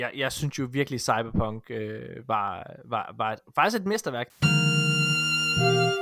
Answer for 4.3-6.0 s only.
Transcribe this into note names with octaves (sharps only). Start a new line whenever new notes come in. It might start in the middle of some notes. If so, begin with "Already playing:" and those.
D3 D#3 F3 G#3 A#3 F6
B2 E3 G4 F5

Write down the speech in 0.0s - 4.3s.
Jeg, jeg synes jo virkelig, Cyberpunk øh, var, var, var et, faktisk et mesterværk.